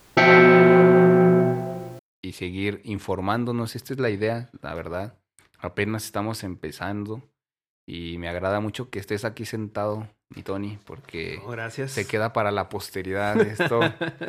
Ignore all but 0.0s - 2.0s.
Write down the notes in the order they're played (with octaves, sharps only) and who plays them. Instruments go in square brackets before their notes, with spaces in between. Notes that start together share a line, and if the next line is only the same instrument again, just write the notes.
[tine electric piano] B2 F3 E5 G5 C#7